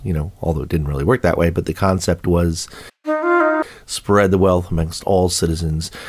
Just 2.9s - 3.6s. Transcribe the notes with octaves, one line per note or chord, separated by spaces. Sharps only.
D#4
F4
D#4